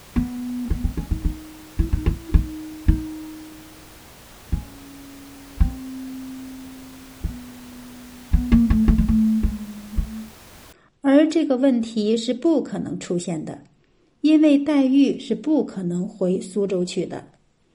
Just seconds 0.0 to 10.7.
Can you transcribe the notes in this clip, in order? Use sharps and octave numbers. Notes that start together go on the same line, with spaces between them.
B3
B3
C4
C#4
D#4
D#4
E4
D#4
E4
D#4
D#4
C#4
C4
B3
B3
A#3
A3
A3
G#3
A3
G#3
A3